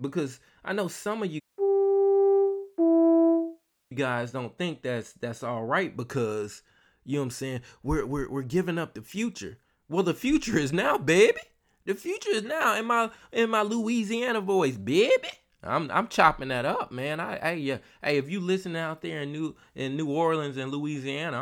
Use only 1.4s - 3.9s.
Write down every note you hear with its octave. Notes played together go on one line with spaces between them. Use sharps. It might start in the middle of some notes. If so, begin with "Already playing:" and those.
G4
E4